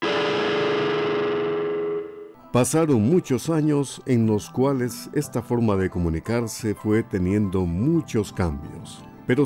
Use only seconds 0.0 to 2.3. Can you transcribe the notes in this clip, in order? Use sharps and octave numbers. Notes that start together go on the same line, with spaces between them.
E4 G#4 A4 D5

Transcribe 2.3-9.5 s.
Pasaron muchos años en los cuales esta forma de comunicarse fue teniendo muchos cambios, pero